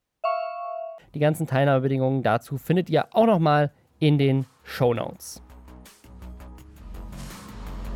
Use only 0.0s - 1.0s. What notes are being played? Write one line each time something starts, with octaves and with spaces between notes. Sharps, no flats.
E5 F5 C#6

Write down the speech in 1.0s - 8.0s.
Die ganzen Teilnahmebedingungen dazu findet ihr auch nochmal in den Show Notes.